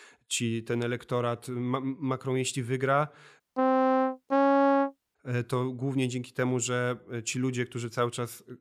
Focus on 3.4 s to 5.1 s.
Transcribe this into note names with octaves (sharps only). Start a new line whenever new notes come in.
C4
C#4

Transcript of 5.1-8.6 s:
to głównie dzięki temu, że e, ci ludzie, którzy cały czas,